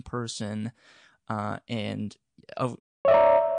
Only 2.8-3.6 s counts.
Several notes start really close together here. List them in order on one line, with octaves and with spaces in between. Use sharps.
C#5 E5 D5 A#5